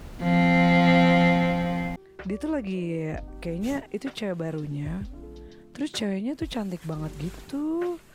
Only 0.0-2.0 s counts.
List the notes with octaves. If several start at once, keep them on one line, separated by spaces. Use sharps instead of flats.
F3 C4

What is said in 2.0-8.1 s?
Dia tuh lagi Kayaknya itu cewek barunya Terus ceweknya tuh cantik banget gitu.